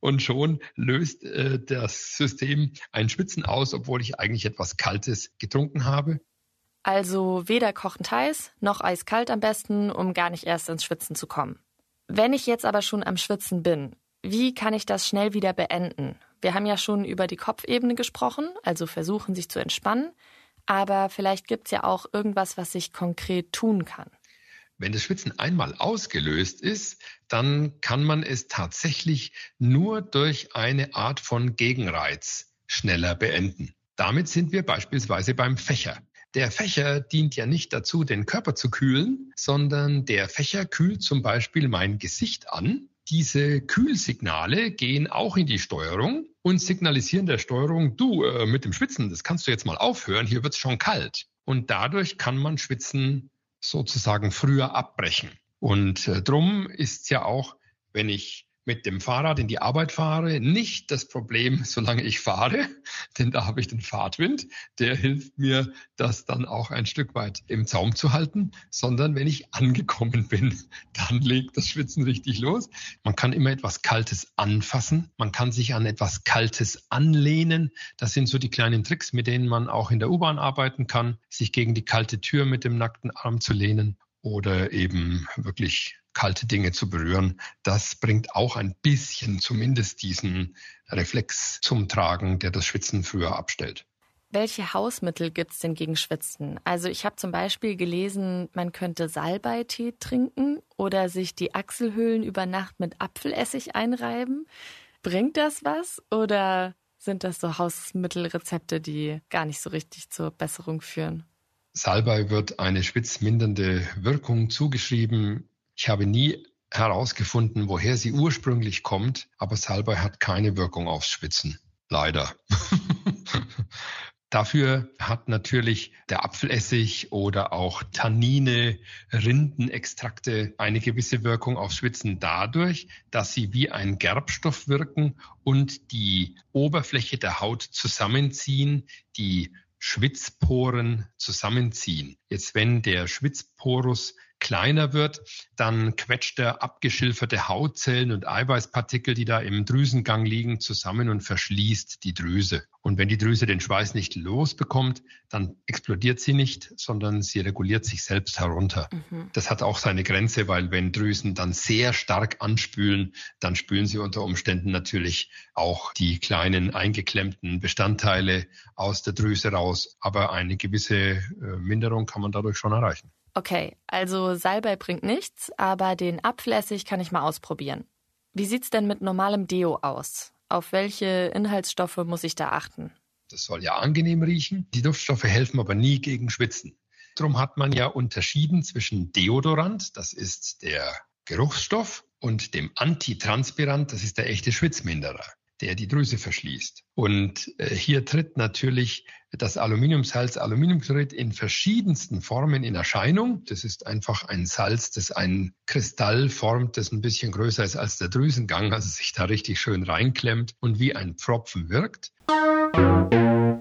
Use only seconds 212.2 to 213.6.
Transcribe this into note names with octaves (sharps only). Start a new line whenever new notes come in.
D#4
F#2 E3
A#2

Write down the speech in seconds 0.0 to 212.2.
Und schon löst äh, das System ein Schwitzen aus, obwohl ich eigentlich etwas Kaltes getrunken habe. Also weder kochend heiß noch eiskalt am besten, um gar nicht erst ins Schwitzen zu kommen. Wenn ich jetzt aber schon am Schwitzen bin, wie kann ich das schnell wieder beenden? Wir haben ja schon über die Kopfebene gesprochen, also versuchen, sich zu entspannen. Aber vielleicht gibt es ja auch irgendwas, was ich konkret tun kann. Wenn das Schwitzen einmal ausgelöst ist, dann kann man es tatsächlich nur durch eine Art von Gegenreiz schneller beenden. Damit sind wir beispielsweise beim Fächer. Der Fächer dient ja nicht dazu, den Körper zu kühlen, sondern der Fächer kühlt zum Beispiel mein Gesicht an diese Kühlsignale gehen auch in die Steuerung und signalisieren der Steuerung, du, äh, mit dem Schwitzen, das kannst du jetzt mal aufhören, hier wird's schon kalt. Und dadurch kann man Schwitzen sozusagen früher abbrechen. Und äh, drum ist ja auch, wenn ich mit dem Fahrrad in die Arbeit fahre, nicht das Problem, solange ich fahre, denn da habe ich den Fahrtwind, der hilft mir, das dann auch ein Stück weit im Zaum zu halten, sondern wenn ich angekommen bin, dann legt das Schwitzen richtig los. Man kann immer etwas Kaltes anfassen, man kann sich an etwas Kaltes anlehnen. Das sind so die kleinen Tricks, mit denen man auch in der U-Bahn arbeiten kann, sich gegen die kalte Tür mit dem nackten Arm zu lehnen oder eben wirklich kalte Dinge zu berühren, das bringt auch ein bisschen zumindest diesen Reflex zum Tragen, der das Schwitzen früher abstellt. Welche Hausmittel gibt es denn gegen Schwitzen? Also ich habe zum Beispiel gelesen, man könnte Salbeitee trinken oder sich die Achselhöhlen über Nacht mit Apfelessig einreiben. Bringt das was oder sind das so Hausmittelrezepte, die gar nicht so richtig zur Besserung führen? Salbei wird eine schwitzmindernde Wirkung zugeschrieben. Ich habe nie herausgefunden, woher sie ursprünglich kommt, aber Salbei hat keine Wirkung aufs Schwitzen. Leider. Dafür hat natürlich der Apfelessig oder auch Tannine, Rindenextrakte eine gewisse Wirkung aufs Schwitzen dadurch, dass sie wie ein Gerbstoff wirken und die Oberfläche der Haut zusammenziehen, die Schwitzporen zusammenziehen. Jetzt, wenn der Schwitzporus kleiner wird, dann quetscht er abgeschilferte Hautzellen und Eiweißpartikel, die da im Drüsengang liegen, zusammen und verschließt die Drüse. Und wenn die Drüse den Schweiß nicht losbekommt, dann explodiert sie nicht, sondern sie reguliert sich selbst herunter. Mhm. Das hat auch seine Grenze, weil wenn Drüsen dann sehr stark anspülen, dann spülen sie unter Umständen natürlich auch die kleinen eingeklemmten Bestandteile aus der Drüse raus. Aber eine gewisse äh, Minderung kann man dadurch schon erreichen. Okay, also Salbei bringt nichts, aber den Abflässig kann ich mal ausprobieren. Wie sieht's denn mit normalem Deo aus? Auf welche Inhaltsstoffe muss ich da achten? Das soll ja angenehm riechen. Die Duftstoffe helfen aber nie gegen Schwitzen. Darum hat man ja unterschieden zwischen Deodorant, das ist der Geruchsstoff, und dem Antitranspirant, das ist der echte Schwitzminderer der die Drüse verschließt. Und äh, hier tritt natürlich das Aluminiumsalz Aluminiumchlorid in verschiedensten Formen in Erscheinung. Das ist einfach ein Salz, das einen Kristall formt, das ein bisschen größer ist als der Drüsengang, also sich da richtig schön reinklemmt und wie ein Pfropfen wirkt.